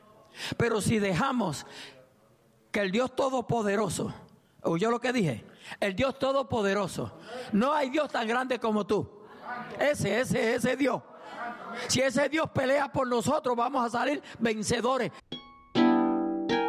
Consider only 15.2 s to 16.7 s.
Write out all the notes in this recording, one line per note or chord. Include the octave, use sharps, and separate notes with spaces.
C#6
G3 B3 D4 E4
A#4 G5 G#5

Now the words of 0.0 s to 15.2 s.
Pero si dejamos que el Dios Todopoderoso, ¿oyó lo que dije? El Dios Todopoderoso, no hay Dios tan grande como tú. Ese, ese, ese Dios. Si ese Dios pelea por nosotros, vamos a salir vencedores.